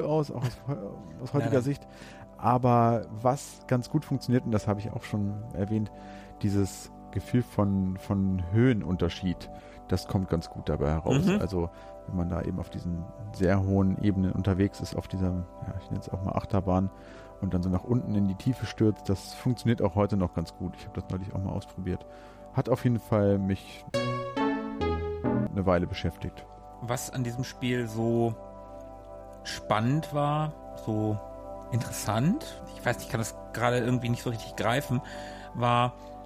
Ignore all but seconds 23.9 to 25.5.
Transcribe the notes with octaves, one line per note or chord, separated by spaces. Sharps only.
B2 C#5
A3 C#4 A4
E2 G#4
B2 G#3 D4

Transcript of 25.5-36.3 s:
eine Weile beschäftigt. Was an diesem Spiel so spannend war, so interessant, ich weiß nicht, ich kann das gerade irgendwie nicht so richtig greifen, war